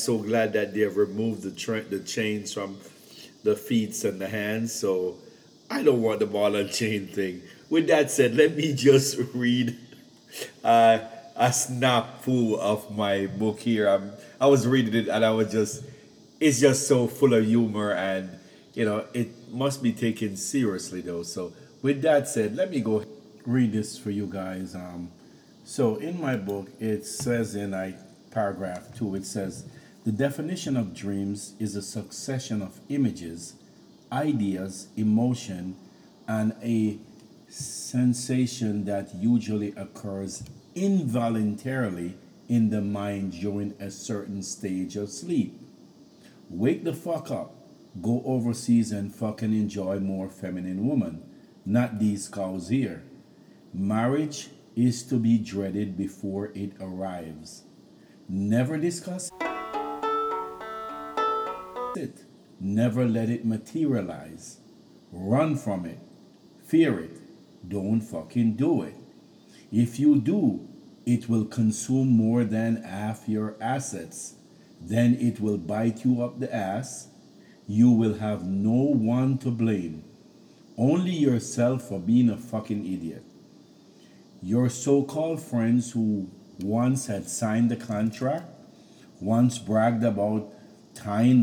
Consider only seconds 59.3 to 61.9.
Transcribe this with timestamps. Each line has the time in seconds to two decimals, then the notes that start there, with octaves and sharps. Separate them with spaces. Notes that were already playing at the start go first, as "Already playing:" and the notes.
Already playing: F#3
59.40 E4
59.44 A3 F#4
59.73 D3 G#4
60.03 D3 A4
60.31 F#3
60.61 A3
60.89 D3
61.17 B2 A4
61.46 F#3
61.76 B3